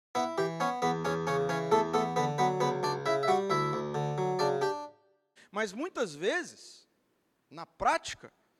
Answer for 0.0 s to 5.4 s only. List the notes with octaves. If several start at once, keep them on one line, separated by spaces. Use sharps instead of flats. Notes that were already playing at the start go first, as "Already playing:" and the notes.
B3 E4 B4
E3 G4
B3 C#4 C#5
E2 B3 B4
E2 C#4 C#5
C#3 C#4 C#5
E3 C#4 C#5
E2 A3 A4
A3 B3 A4
D3 B3 B4
F#3 B3 B4
C#2 B3 B4
C#2 D4 D5
C#3 E4 E5
E5
G3 F#4 F#5
D2 E4 E5
D2
D3
F#3
C#3 D4 D5
D4 G4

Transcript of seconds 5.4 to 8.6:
mas muitas vezes, na prática,